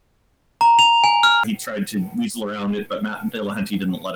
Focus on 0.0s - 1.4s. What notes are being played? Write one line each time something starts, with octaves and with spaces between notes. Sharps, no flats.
A#5
F7
G#5
F6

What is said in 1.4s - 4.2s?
he tried to weasel around it, but Matt Dillahunty didn't let